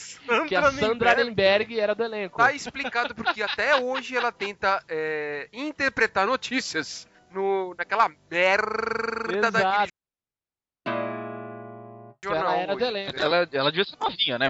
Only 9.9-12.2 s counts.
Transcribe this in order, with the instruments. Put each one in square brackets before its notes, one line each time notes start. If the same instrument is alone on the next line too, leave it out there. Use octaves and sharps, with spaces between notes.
[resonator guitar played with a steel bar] A#2 G#3 E4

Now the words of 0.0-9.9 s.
Que a Sandra. Nemberg era do elenco. Tá explicado porque até hoje ela tenta é, interpretar notícias no, naquela merda daquele Exato,